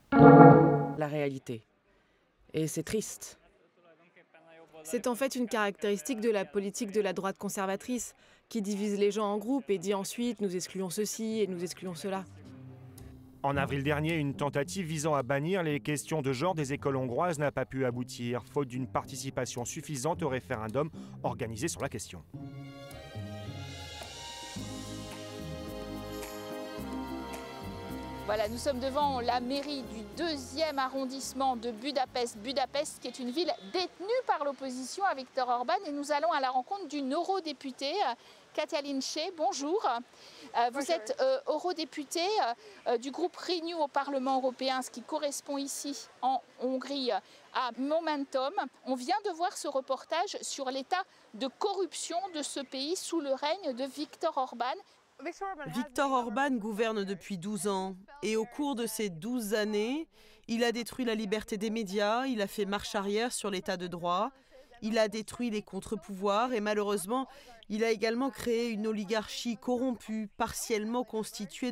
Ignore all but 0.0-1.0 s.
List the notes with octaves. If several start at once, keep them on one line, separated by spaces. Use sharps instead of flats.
D3 E3 A#3 C#4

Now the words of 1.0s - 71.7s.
la réalité. Et c'est triste. C'est en fait une caractéristique de la politique de la droite conservatrice, qui divise les gens en groupes et dit ensuite nous excluons ceci et nous excluons cela. En avril dernier, une tentative visant à bannir les questions de genre des écoles hongroises n'a pas pu aboutir, faute d'une participation suffisante au référendum organisé sur la question. Voilà, nous sommes devant la mairie du deuxième arrondissement de Budapest. Budapest, qui est une ville détenue par l'opposition à Viktor Orban. Et nous allons à la rencontre d'une eurodéputée, Katia Linche. Bonjour. Euh, vous êtes euh, eurodéputée euh, du groupe Renew au Parlement européen, ce qui correspond ici en Hongrie à Momentum. On vient de voir ce reportage sur l'état de corruption de ce pays sous le règne de Viktor Orban. Viktor Orban gouverne depuis 12 ans. Et au cours de ces 12 années, il a détruit la liberté des médias, il a fait marche arrière sur l'état de droit, il a détruit les contre-pouvoirs et malheureusement, il a également créé une oligarchie corrompue, partiellement constituée